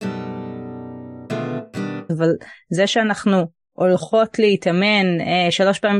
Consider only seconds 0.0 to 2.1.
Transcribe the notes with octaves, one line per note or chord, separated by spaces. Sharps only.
F#2 B2 G3 D#4 A4 A5
B2 D3 D#3 G#3 A3 F4
B2 D#3 G3 D4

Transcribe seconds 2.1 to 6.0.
אבל זה שאנחנו הולכות להתאמן אה, שלוש פעמים